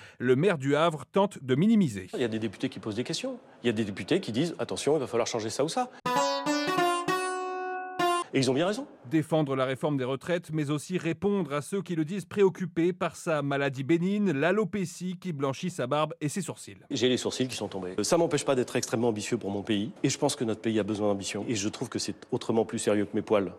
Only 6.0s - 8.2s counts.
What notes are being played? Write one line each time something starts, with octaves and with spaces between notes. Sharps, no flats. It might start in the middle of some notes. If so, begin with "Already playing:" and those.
B3
C#4
D4
F#4
F4
F#4
F4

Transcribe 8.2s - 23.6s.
Et ils ont bien raison. Défendre la réforme des retraites, mais aussi répondre à ceux qui le disent préoccupés par sa maladie bénigne, l'alopécie qui blanchit sa barbe et ses sourcils. J'ai les sourcils qui sont tombés. Ça m'empêche pas d'être extrêmement ambitieux pour mon pays. Et je pense que notre pays a besoin d'ambition. Et je trouve que c'est autrement plus sérieux que mes poils.